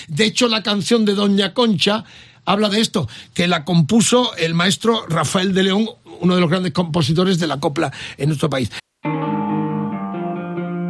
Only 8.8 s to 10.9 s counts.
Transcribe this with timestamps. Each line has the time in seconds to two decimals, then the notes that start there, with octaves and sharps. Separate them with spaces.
9.05 D#3 D4
9.14 C#4
9.22 G#2 D4
9.49 D#3
9.71 G#2
9.92 G2
10.14 F3
10.36 F3
10.57 F3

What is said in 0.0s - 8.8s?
De hecho, la canción de Doña Concha habla de esto, que la compuso el maestro Rafael de León, uno de los grandes compositores de la copla en nuestro país.